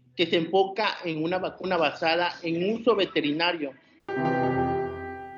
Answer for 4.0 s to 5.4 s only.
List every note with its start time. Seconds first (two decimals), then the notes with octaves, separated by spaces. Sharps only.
4.08 G4
4.16 C3 E3
4.25 G4
4.43 F2 G4